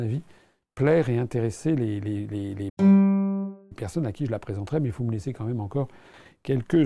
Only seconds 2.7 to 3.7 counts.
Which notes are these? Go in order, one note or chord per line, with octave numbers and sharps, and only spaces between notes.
G3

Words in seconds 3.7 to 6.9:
personnes à qui je la présenterai, mais il faut me laisser quand même encore quelques